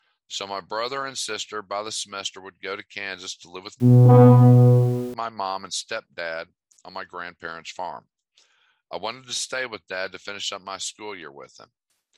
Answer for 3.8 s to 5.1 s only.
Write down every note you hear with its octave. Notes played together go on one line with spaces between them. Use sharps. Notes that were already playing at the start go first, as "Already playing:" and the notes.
Already playing: B2
B3